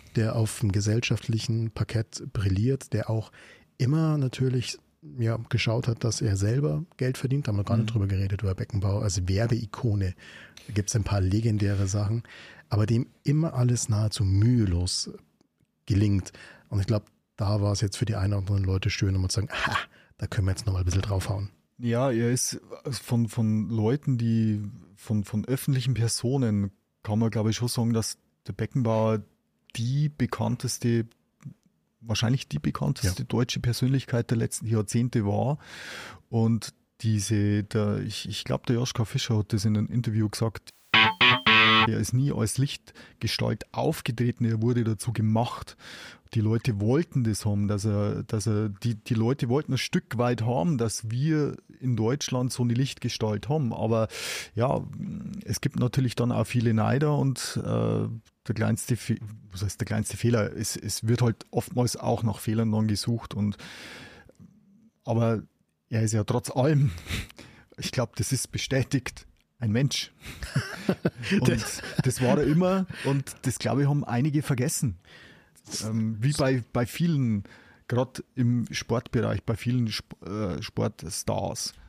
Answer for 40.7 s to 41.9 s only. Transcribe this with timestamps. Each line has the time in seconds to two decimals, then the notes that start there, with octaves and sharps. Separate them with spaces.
40.94 A2
41.21 B2
41.47 A2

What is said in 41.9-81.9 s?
der ist nie als Lichtgestalt aufgetreten, er wurde dazu gemacht. Die Leute wollten das haben, dass er, dass er, die, die Leute wollten ein Stück weit haben, dass wir in Deutschland so eine Lichtgestalt haben. Aber ja, es gibt natürlich dann auch viele Neider und äh, der kleinste, was heißt der kleinste Fehler? Es, es wird halt oftmals auch nach Fehlern dann gesucht und aber er ist ja trotz allem ich glaube, das ist bestätigt ein Mensch. und das war er immer und das, glaube ich, haben einige vergessen. Ähm, wie bei, bei vielen, gerade im Sportbereich, bei vielen äh, Sportstars.